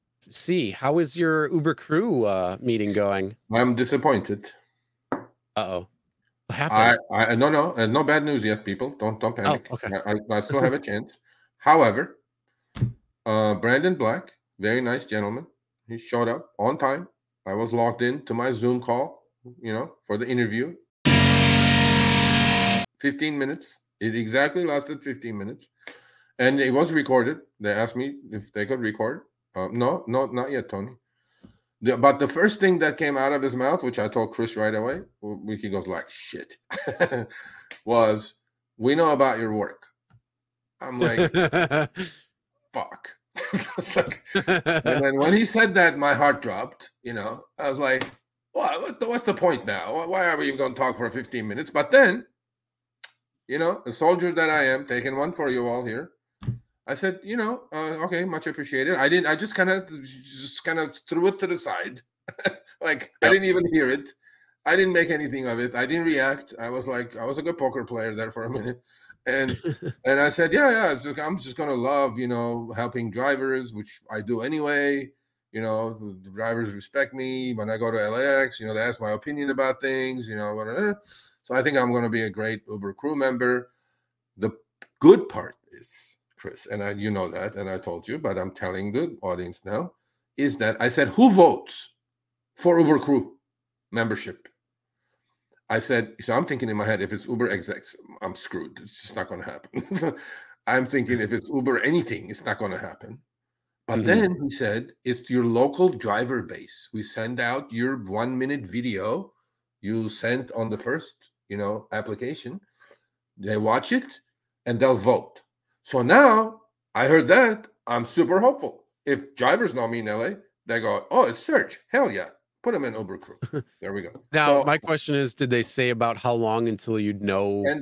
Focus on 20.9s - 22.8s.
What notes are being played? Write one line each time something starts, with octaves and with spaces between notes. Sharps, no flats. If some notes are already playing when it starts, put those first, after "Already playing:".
F#1 G3 A#3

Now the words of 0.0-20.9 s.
see. How is your Uber crew uh, meeting going? I'm disappointed. Uh oh. What I, happened? I no no uh, no bad news yet, people. Don't don't panic. okay. I, I, I still have a chance. However, uh, Brandon Black, very nice gentleman. He showed up on time. I was logged in to my Zoom call, you know, for the interview.